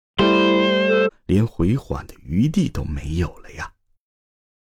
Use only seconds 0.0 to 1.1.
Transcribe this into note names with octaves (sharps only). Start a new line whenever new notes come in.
G3 A3 E4 C5
A4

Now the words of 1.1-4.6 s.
连回缓的余地都没有了呀。